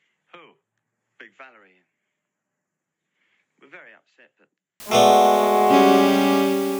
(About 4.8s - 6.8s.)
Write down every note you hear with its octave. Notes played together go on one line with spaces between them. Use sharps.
G#3 A3 B3 D4 F#4
G3 C#4 G4